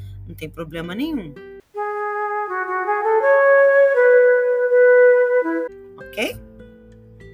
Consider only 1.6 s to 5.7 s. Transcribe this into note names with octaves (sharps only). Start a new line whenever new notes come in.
G#4
F#4
F#4
G#4
A4
C#5
B4
B4
E4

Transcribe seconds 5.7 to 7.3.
ok?